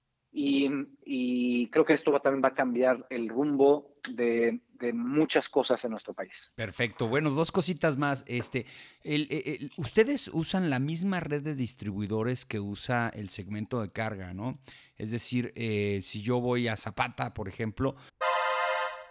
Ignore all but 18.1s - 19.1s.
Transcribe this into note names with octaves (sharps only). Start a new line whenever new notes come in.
C5 D#5 F5 A5 B5 C6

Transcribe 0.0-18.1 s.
y, creo que esto también va a cambiar el rumbo de, muchas cosas en nuestro país. Perfecto. Bueno, dos cositas más. Este, ustedes usan la misma red de distribuidores que usa el segmento de carga, ¿no? Es decir, eh, si yo voy a Zapata, por ejemplo,